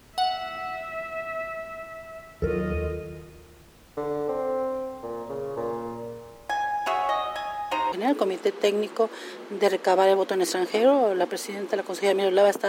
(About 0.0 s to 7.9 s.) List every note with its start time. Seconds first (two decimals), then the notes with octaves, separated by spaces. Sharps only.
0.18 E5 F#5
2.42 D#2 F#3 F4 A4 A#4 D#5
3.97 D3
4.29 C4
5.03 A#2
5.29 C#3
5.57 A#2
6.49 G#5
6.86 C#4 F#4 G#4 E5
7.09 D#5
7.36 G#5
7.71 C3 D#4 C5 A#5